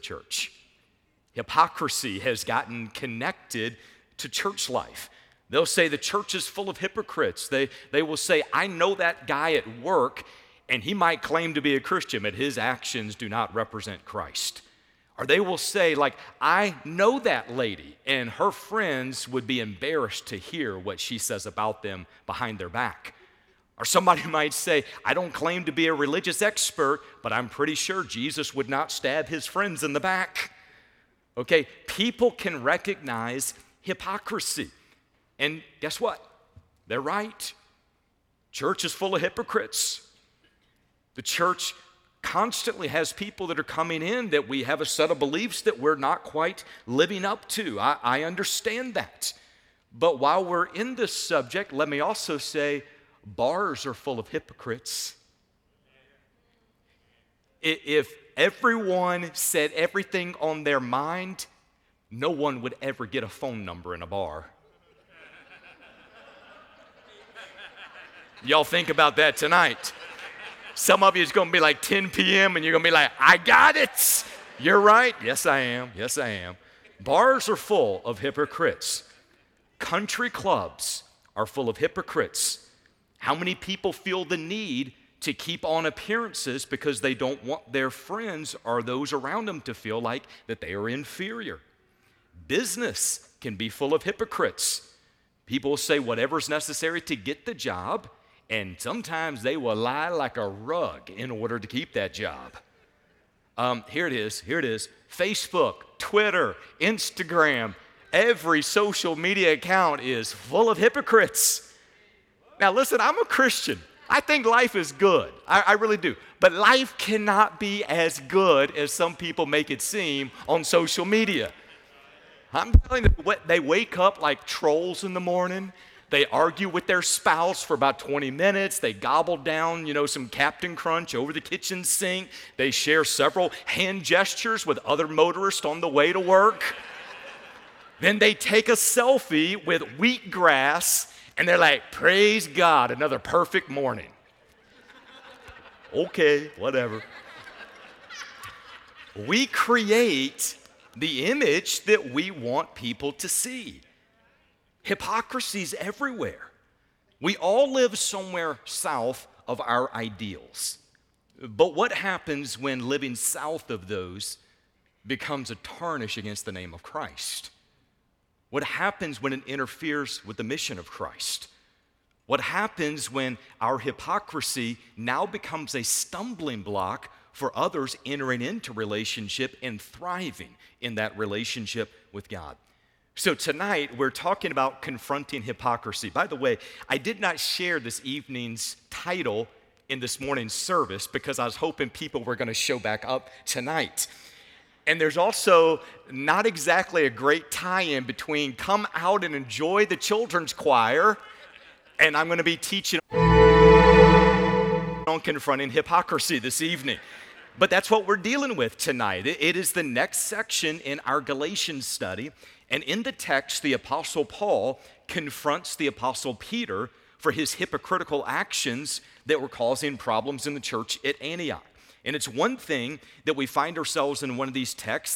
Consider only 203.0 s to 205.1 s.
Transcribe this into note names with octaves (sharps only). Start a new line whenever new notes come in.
B1 E3 A4 B4